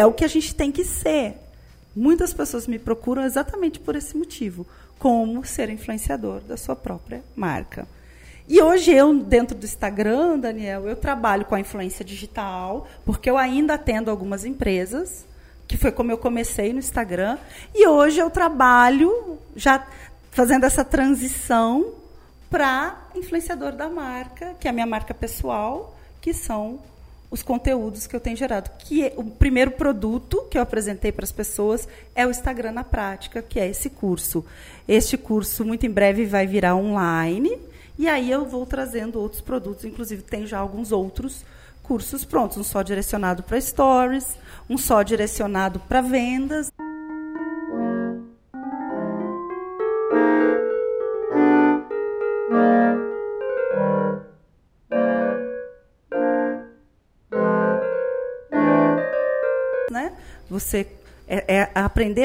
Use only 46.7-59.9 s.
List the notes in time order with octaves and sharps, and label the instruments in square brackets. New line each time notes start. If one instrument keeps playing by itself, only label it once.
[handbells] D#4
D#4
E4
D#4
[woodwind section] F#2 C#3 F#3 A#3
[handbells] C4
C#4
D4
D#4
[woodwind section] C3 F3 G#3 [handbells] E4
[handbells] F4
F#4
G4 A4
[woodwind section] C3 F3 A#3 D#4 [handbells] G#4 A#4
[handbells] A4 B4
A4 B4
G4 A4
G4
G#4
[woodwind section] B2 F#3 B3 D4 [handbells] G4 A4
[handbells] G#4 A#4
G#4 A#4
[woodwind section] G#2 D#3 G3 A#3 [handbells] G#4 A#4
[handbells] G#4 A#4
G#4 A#4
C5
B4
A#4 C5
[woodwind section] G#2 D#3 G3 [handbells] B4 C#5
[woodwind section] C#3 E3 G3 A#3 [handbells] C5 D5
[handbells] B4 C#5
[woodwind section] A#2 F3 A#3 D4 [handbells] A#4 C5
[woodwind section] C3 F3 G#3 [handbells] A4 B4
[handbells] C5
C#5
A#4 C5
B4 C#5
[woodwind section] E2 C3 E3 A3 D4 [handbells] C#5 D#5
[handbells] C5 D5
C#5 D#5
C5 D5
A#4 C5
B4 C#5